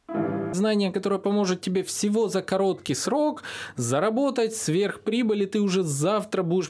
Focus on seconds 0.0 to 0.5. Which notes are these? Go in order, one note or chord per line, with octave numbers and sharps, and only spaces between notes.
E4
A1 G2 E3 F4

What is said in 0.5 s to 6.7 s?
знание, которое поможет тебе всего за короткий срок заработать сверхприбыль, ты уже завтра будешь